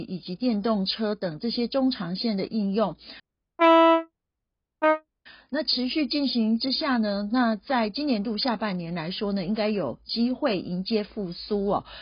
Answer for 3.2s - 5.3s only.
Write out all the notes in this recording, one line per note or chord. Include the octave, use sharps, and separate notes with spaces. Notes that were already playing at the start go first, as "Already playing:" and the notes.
E4
D#4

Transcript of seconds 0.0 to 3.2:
以及电动车等这些中长线的应用，